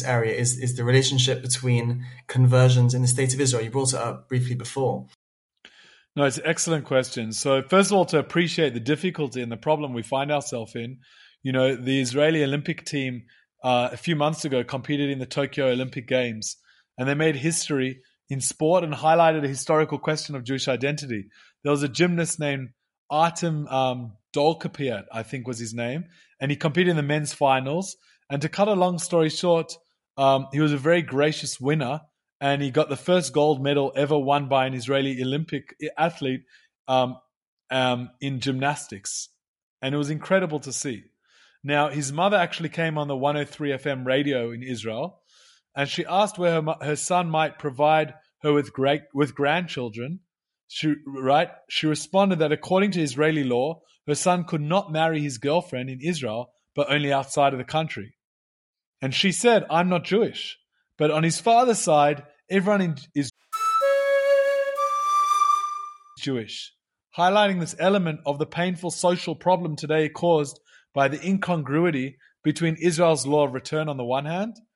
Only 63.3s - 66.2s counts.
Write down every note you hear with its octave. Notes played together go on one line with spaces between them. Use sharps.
E6
C#5
D6